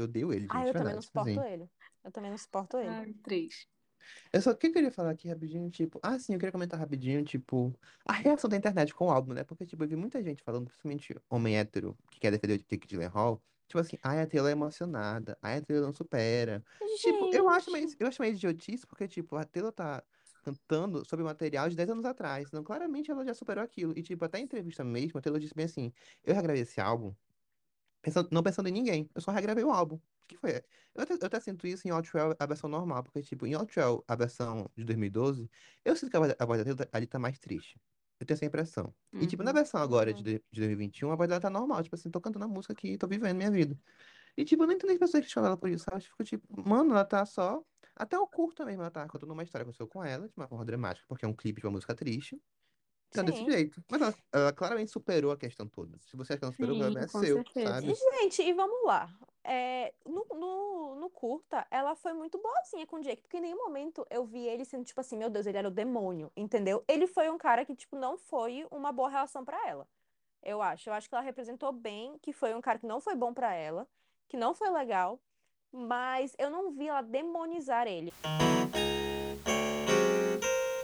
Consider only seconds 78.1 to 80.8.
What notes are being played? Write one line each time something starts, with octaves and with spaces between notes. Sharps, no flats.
D#3
D3 E3 F#3 B3 D#4 E4
C#2 D#4 G#5 A#5
D2 D3 C#5 G5
F#3 G#3 C4 C#4 F#4 G4
A#4 C5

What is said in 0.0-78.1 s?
Eu odeio ele, gente, Ah, eu também não verdade. Tipo suporto assim. ele. Eu também não suporto ele. Ai, três. Eu só que eu queria falar aqui rapidinho, tipo, ah, sim, eu queria comentar rapidinho, tipo, a reação da internet com o álbum, né? Porque, tipo, eu vi muita gente falando, principalmente homem hétero, que quer defender o Jake Gyllenhaal, tipo assim, ai, a Taylor é emocionada, ai, a Taylor não supera. Tipo, eu acho meio, eu acho meio idiotice, porque, tipo, a Taylor tá cantando sobre material de 10 anos atrás, então claramente ela já superou aquilo. E, tipo, até em entrevista mesmo, a Taylor disse bem assim, eu já gravei esse álbum pensando- não pensando em ninguém. Eu só regravei o álbum. O que foi? Eu até, eu até sinto isso em Outwell, a versão normal, porque, tipo, em Outwell, a versão de 2012, eu sinto que a voz, a voz da Taylor ali tá mais triste. Eu tenho essa impressão. E, tipo, na Uhum. versão agora de, uhum. de de 2021, a voz dela tá normal. Tipo assim, tô cantando a música aqui, tô vivendo minha vida. E, tipo, eu não entendo as pessoas questionando ela por isso, sabe? Eu fico, tipo, mano, ela tá só. Até o curto mesmo, ela tá contando uma história que aconteceu com ela, de uma forma dramática, porque é um clipe de uma música triste. Então, desse jeito. Mas ela, ela claramente superou a questão toda. Se você acha que ela superou, o Sim, problema é com seu, certeza. sabe? E, gente, e vamos lá. É, no, no, no curta, ela foi muito boazinha com o Jake, porque em nenhum momento eu vi ele sendo tipo assim, meu Deus, ele era o demônio, entendeu? Ele foi um cara que, tipo, não foi uma boa relação pra ela. Eu acho. Eu acho que ela representou bem que foi um cara que não foi bom pra ela, que não foi legal, mas eu não vi ela demonizar ele.